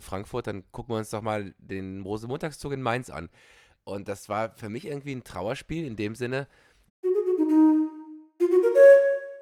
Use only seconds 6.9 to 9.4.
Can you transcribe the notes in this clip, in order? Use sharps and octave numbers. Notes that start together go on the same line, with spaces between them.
F#4
G#4
F#4
D#4
D#4
F4
F#4
A#4
C#5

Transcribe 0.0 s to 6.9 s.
Frankfurt, dann gucken wir uns doch mal den Rosenmontagszug in Mainz an. Und das war für mich irgendwie ein Trauerspiel in dem Sinne,